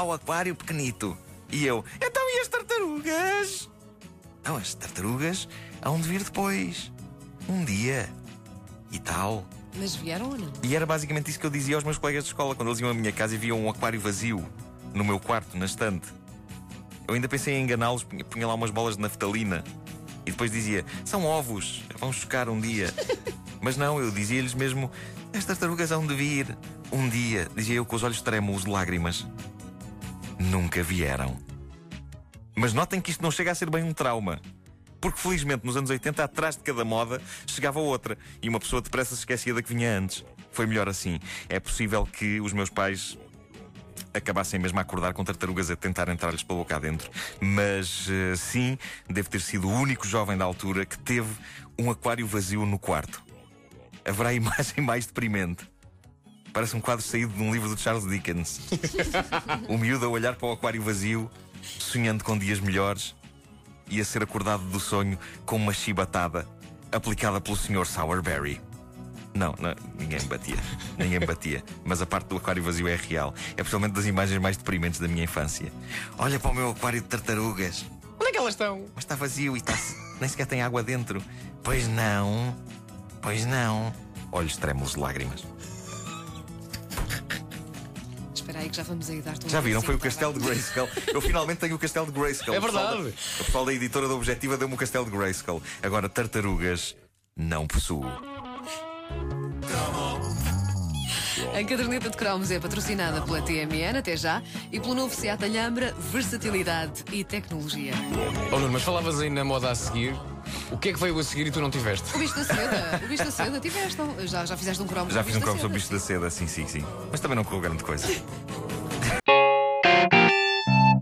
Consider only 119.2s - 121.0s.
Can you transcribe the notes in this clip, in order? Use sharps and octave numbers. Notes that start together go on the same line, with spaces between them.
G#4 C#5
F#3 F4 C5
F3 A#3 G4
A5
C2